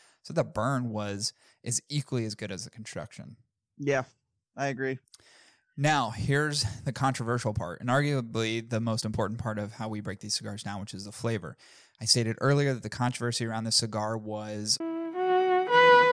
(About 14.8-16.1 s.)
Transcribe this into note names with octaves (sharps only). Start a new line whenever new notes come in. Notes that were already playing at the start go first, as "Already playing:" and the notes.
Already playing: E4
F#4
B4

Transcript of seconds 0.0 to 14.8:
So the burn was is equally as good as the construction. Yeah, I agree. Now, here's the controversial part, and arguably the most important part of how we break these cigars down, which is the flavor. I stated earlier that the controversy around this cigar was